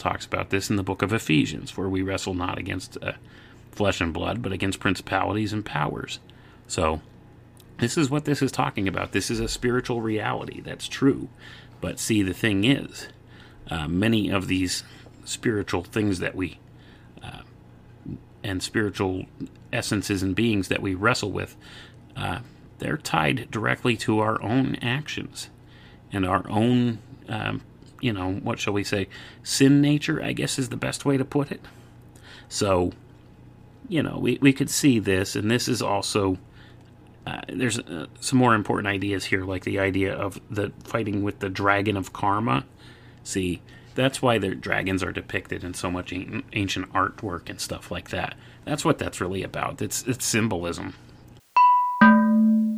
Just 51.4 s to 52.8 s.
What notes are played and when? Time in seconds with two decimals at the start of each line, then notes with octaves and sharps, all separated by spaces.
51.57 B5
52.01 A3